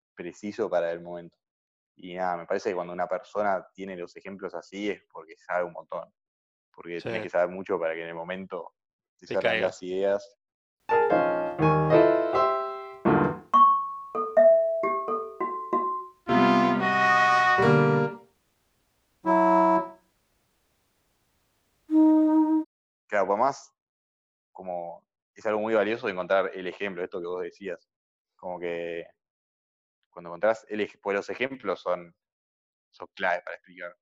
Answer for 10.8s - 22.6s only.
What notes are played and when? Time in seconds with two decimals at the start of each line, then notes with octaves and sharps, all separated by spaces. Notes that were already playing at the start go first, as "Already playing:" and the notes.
10.89 G#4 A#4 A5
11.10 A#1 C#4 D#4 C5 F5
11.59 D#2 D#3 G3 A#4 G#5 C#6
11.90 E4 F4 A4 B4 C5 D#5
12.33 G4 C5 E5 C6
13.05 B1 E2 G2 D3 A#3 F4
13.54 C#6
14.15 A4
14.37 E5
14.83 G4
15.08 A4
15.41 F#4
15.73 F#4
16.29 C3 G3 B3 F4
16.83 F#4 D#5
17.58 B2 D3 G3 A#3
19.25 F#3 E4
21.90 D#4